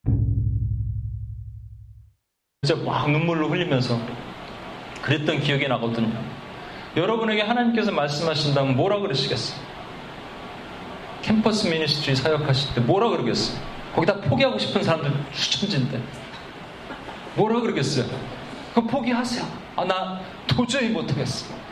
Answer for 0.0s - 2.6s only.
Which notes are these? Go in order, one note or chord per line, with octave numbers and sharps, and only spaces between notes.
G1 C2 A2 C#4